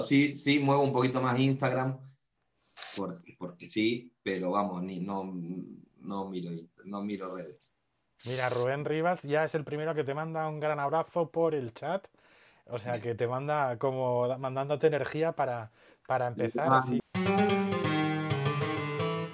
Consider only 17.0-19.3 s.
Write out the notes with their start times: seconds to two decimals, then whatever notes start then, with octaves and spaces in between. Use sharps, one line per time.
17.15 F#3
17.26 G3
17.38 G#3
17.49 G3
17.72 F3
17.84 D#3
18.30 C#3
18.45 D3
18.61 D#3
18.77 D3
18.99 E3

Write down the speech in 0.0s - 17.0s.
sí, sí muevo un poquito más Instagram, porque, porque sí, pero vamos, ni, no, no, miro, no miro redes. Mira, Rubén Rivas ya es el primero que te manda un gran abrazo por el chat. O sea, que te manda como mandándote energía para, para empezar. Así